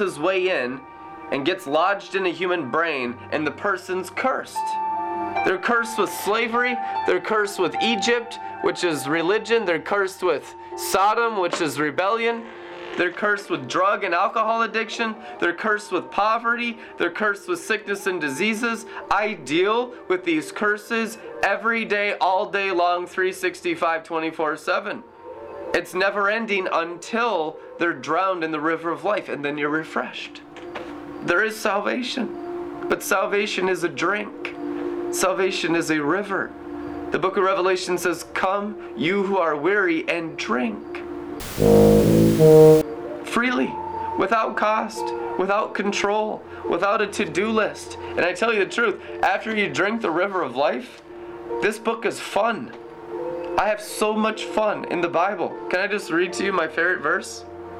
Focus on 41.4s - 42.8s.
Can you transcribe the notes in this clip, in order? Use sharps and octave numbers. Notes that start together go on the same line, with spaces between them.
G#1
A1
D#3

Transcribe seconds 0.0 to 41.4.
his way in and gets lodged in a human brain, and the person's cursed. They're cursed with slavery, they're cursed with Egypt, which is religion, they're cursed with Sodom, which is rebellion. They're cursed with drug and alcohol addiction. They're cursed with poverty. They're cursed with sickness and diseases. I deal with these curses every day, all day long, 365, 24 7. It's never ending until they're drowned in the river of life, and then you're refreshed. There is salvation, but salvation is a drink, salvation is a river. The book of Revelation says, Come, you who are weary, and drink